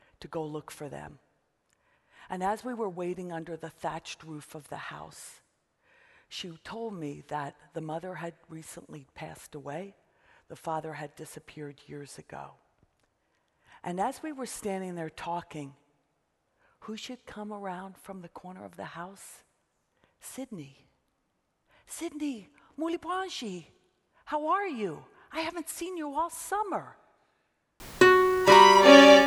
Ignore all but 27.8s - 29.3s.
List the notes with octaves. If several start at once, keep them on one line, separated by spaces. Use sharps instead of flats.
F#4
G3 F#4 A#5 B5
C#4 D5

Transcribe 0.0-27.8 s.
to go look for them. And as we were waiting under the thatched roof of the house, she told me that the mother had recently passed away, the father had disappeared years ago. And as we were standing there talking, who should come around from the corner of the house? Sydney. Sydney, Muli bwanji, how are you? I haven't seen you all summer.